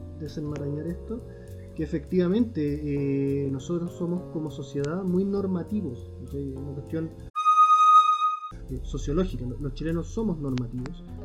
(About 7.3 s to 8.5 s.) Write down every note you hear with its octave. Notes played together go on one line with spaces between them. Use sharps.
D#6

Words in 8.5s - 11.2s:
eh, sociológica, los chilenos somos normativos,